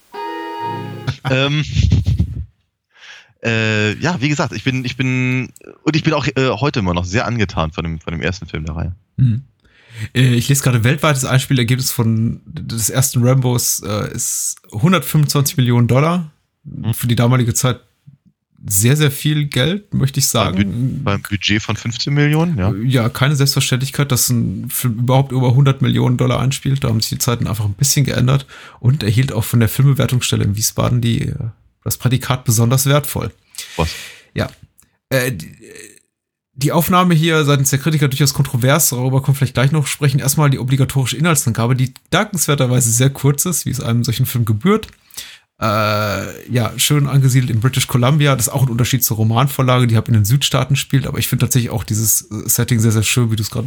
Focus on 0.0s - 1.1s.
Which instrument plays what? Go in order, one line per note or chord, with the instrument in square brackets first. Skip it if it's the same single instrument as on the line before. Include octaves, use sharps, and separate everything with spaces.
[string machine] E4 A#4 B4 [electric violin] G#4 [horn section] A#5
[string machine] A2 C#3 F3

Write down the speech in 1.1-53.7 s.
ähm, äh, ja, wie gesagt, ich bin, ich bin, und ich bin auch äh, heute immer noch sehr angetan von dem, von dem ersten Film der Reihe. Hm. Äh, Ich lese gerade weltweites Einspielergebnis von des ersten Rambos äh, ist 125 Millionen Dollar. Für die damalige Zeit sehr, sehr viel Geld, möchte ich sagen. Beim Budget von 15 Millionen, ja. Ja, keine Selbstverständlichkeit, dass ein Film überhaupt über 100 Millionen Dollar einspielt. Da haben sich die Zeiten einfach ein bisschen geändert und erhielt auch von der Filmbewertungsstelle in Wiesbaden die, äh, das Prädikat besonders wertvoll. Was? Ja. Äh, die, die Aufnahme hier seitens der Kritiker durchaus kontrovers, darüber wir vielleicht gleich noch sprechen. Erstmal die obligatorische Inhaltsangabe, die dankenswerterweise sehr kurz ist, wie es einem solchen Film gebührt. Äh, ja, schön angesiedelt in British Columbia. Das ist auch ein Unterschied zur Romanvorlage, die halt in den Südstaaten spielt. Aber ich finde tatsächlich auch dieses äh, Setting sehr, sehr schön, wie du es gerade